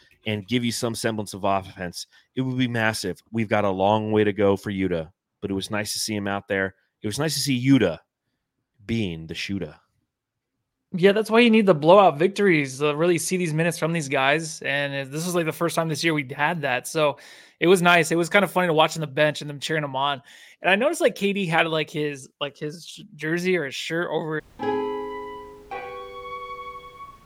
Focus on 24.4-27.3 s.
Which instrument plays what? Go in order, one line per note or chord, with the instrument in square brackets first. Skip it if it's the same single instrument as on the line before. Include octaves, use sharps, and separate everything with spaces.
[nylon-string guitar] C4 G#4 [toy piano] D#4 G#5 A5 [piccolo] B5
[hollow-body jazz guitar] G4 B4 G5 [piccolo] C#6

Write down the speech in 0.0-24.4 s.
and give you some semblance of offense, it would be massive. We've got a long way to go for Yuta, but it was nice to see him out there. It was nice to see Yuta being the shooter. Yeah, that's why you need the blowout victories to really see these minutes from these guys. And this was like the first time this year we had that. So it was nice. It was kind of funny to watch on the bench and them cheering him on. And I noticed like KD had like his like his jersey or his shirt over